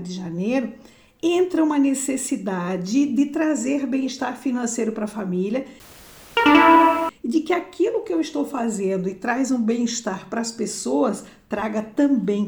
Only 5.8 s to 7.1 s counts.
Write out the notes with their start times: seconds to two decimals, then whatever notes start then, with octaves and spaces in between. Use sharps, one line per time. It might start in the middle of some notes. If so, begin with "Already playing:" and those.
6.37 A#4
6.46 D4
6.55 E4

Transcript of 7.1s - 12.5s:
e de que aquilo que eu estou fazendo e traz um bem-estar para as pessoas traga também